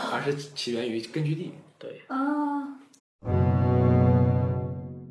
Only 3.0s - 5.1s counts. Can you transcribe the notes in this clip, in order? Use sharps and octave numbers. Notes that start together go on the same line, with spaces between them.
F#1 B2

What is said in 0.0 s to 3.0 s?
而是起源于根据地，对，啊，